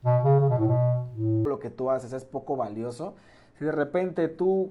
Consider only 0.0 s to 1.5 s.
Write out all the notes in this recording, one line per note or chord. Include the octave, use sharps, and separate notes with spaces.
B2
C#3
C#3
B2
A2
B2
A2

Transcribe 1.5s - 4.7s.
lo que tú haces es poco valioso, si de repente tú